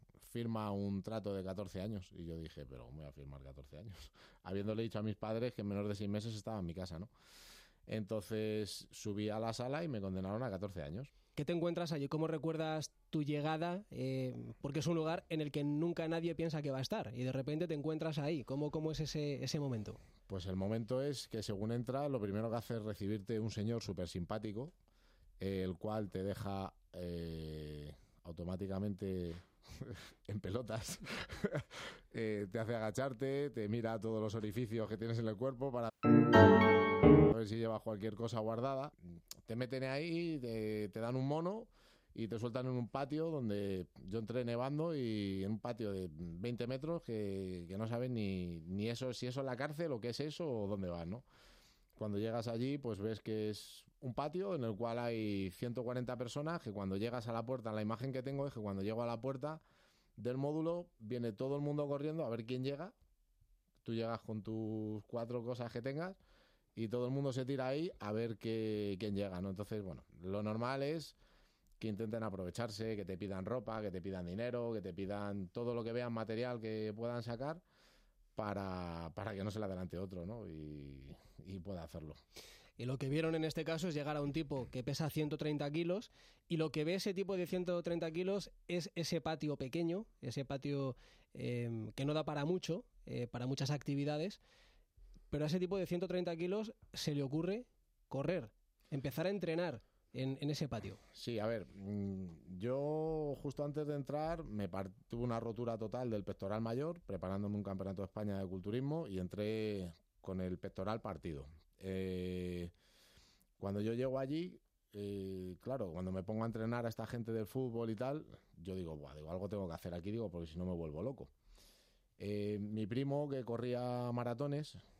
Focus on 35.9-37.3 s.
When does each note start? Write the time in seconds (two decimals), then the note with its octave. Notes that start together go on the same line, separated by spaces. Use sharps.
36.03 A#2 D3 E6
36.33 G2 A3 C#4 A4 A#5 G6
36.61 C#6
37.03 D#2 D3 D#3 G#3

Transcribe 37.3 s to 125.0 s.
ver si llevas cualquier cosa guardada. Te meten ahí, te, dan un mono y te sueltan en un patio donde yo entré nevando y en un patio de 20 metros que, que no sabes ni, ni eso, si eso es la cárcel o qué es eso o dónde vas, ¿no? Cuando llegas allí, pues ves que es un patio en el cual hay 140 personas, que cuando llegas a la puerta, la imagen que tengo es que cuando llego a la puerta del módulo, viene todo el mundo corriendo a ver quién llega. Tú llegas con tus cuatro cosas que tengas y todo el mundo se tira ahí a ver qué, quién llega, ¿no? Entonces, bueno, lo normal es que intenten aprovecharse, que te pidan ropa, que te pidan dinero, que te pidan todo lo que vean material que puedan sacar para, para que no se le adelante otro, ¿no? Y, pueda hacerlo. Y lo que vieron en este caso es llegar a un tipo que pesa 130 kilos y lo que ve ese tipo de 130 kilos es ese patio pequeño, ese patio eh, que no da para mucho, eh, para muchas actividades, pero a ese tipo de 130 kilos se le ocurre correr, empezar a entrenar. En, ese patio. Sí, a ver, mm, yo justo antes de entrar me tuve una rotura total del pectoral mayor, preparándome un campeonato de España de culturismo y entré con el pectoral partido. Eh, cuando yo llego allí, eh, claro, cuando me pongo a entrenar a esta gente del fútbol y tal, yo digo, digo algo tengo que hacer aquí, digo, porque si no me vuelvo loco. Eh, mi primo, que corría maratones,